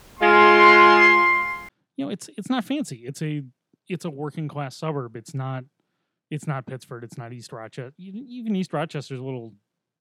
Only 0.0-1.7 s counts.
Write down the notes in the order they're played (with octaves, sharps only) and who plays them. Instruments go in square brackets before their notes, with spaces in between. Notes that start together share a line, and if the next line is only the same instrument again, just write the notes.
[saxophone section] G#3 F4 [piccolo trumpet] C6